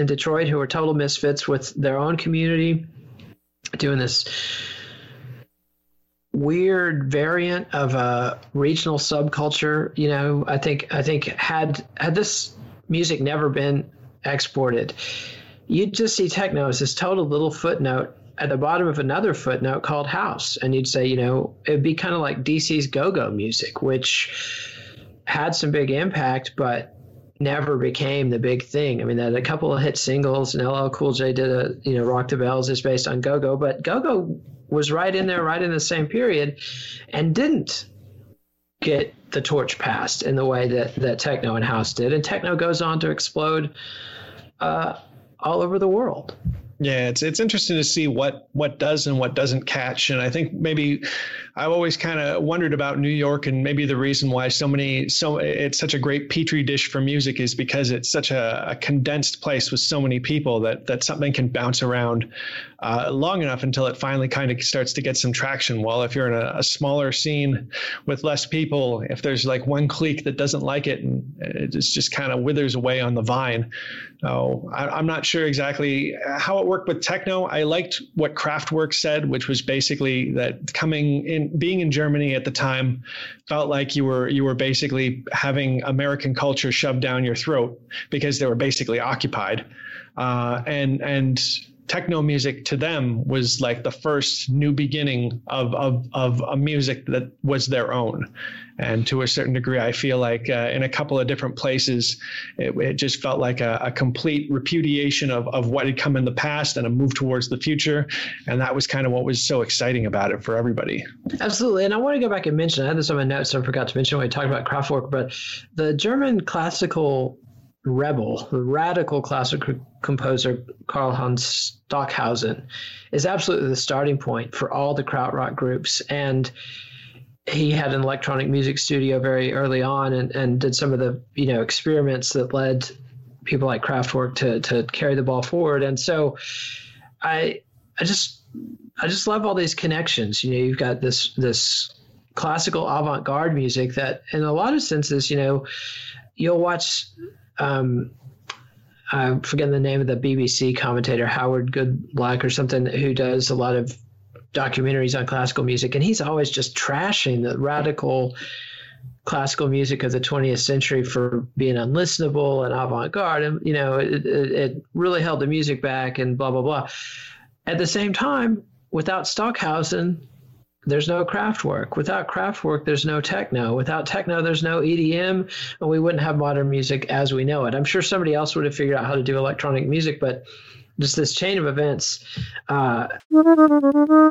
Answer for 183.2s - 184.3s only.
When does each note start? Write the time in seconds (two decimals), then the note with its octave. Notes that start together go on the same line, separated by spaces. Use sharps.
183.32 D#4
183.44 E4
183.56 D#4
183.69 D4
183.82 C#4
183.93 D4
184.08 D#4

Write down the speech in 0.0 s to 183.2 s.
Detroit who are total misfits with their own community, doing this weird variant of a regional subculture. You know, I think I think had had this music never been exported, you'd just see techno as this total little footnote at the bottom of another footnote called house, and you'd say, you know, it'd be kind of like DC's go-go music, which had some big impact, but never became the big thing. I mean, had a couple of hit singles, and LL Cool J did a, you know, Rock the Bells is based on Go Go, but Go Go was right in there, right in the same period, and didn't get the torch passed in the way that, that techno and house did. And techno goes on to explode uh, all over the world. Yeah, it's it's interesting to see what what does and what doesn't catch, and I think maybe I've always kind of wondered about New York, and maybe the reason why so many so it's such a great petri dish for music is because it's such a, a condensed place with so many people that that something can bounce around uh, long enough until it finally kind of starts to get some traction. Well, if you're in a, a, smaller scene with less people, if there's like one clique that doesn't like it and it just kind of withers away on the vine. Oh, I, am not sure exactly how it worked with techno. I liked what Kraftwerk said, which was basically that coming in being in Germany at the time felt like you were you were basically having American culture shoved down your throat because they were basically occupied, uh, and and techno music to them was like the first new beginning of, of, of a music that was their own. And to a certain degree, I feel like uh, in a couple of different places, it, it just felt like a, a, complete repudiation of, of what had come in the past and a move towards the future. And that was kind of what was so exciting about it for everybody. Absolutely. And I want to go back and mention, I had this on my notes, I forgot to mention when we talked about Kraftwerk, but the German classical rebel, the radical classical composer Karlheinz Stockhausen, is absolutely the starting point for all the krautrock groups. And he had an electronic music studio very early on and, and did some of the you know experiments that led people like Kraftwerk to to carry the ball forward. And so I I just I just love all these connections. You know, you've got this this classical avant-garde music that in a lot of senses, you know, you'll watch um, I forget the name of the BBC commentator, Howard Goodluck or something, who does a lot of documentaries on classical music, and he's always just trashing the radical classical music of the 20th century for being unlistenable and avant-garde, and you know, it, it, it really held the music back and blah blah blah. At the same time, without Stockhausen, there's no Kraftwerk. Without Kraftwerk, there's no techno. Without techno, there's no EDM, and we wouldn't have modern music as we know it. I'm sure somebody else would have figured out how to do electronic music, but just this chain of events uh,